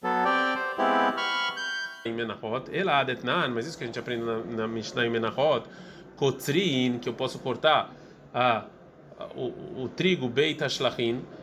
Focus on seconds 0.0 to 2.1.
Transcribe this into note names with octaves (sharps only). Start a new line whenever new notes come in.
F#3 B3 A4
C4 G4 D5 G5
C5
G#3 B3 C4 E4 G4
B5 C#6 F6
G6